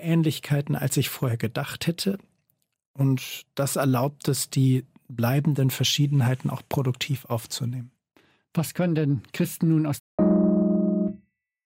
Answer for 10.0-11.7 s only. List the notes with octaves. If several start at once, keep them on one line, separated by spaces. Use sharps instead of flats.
F#3 G#3 D#4 F4 D#5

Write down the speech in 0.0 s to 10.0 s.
Ähnlichkeiten, als ich vorher gedacht hätte. Und das erlaubt es, die bleibenden Verschiedenheiten auch produktiv aufzunehmen. Was können denn Christen nun aus